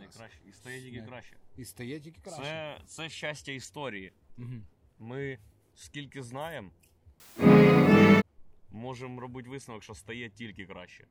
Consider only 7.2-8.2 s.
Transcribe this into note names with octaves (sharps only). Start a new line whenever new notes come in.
F2 D3 F3 G#3 B3 G#4
G#2 E3 G3 A4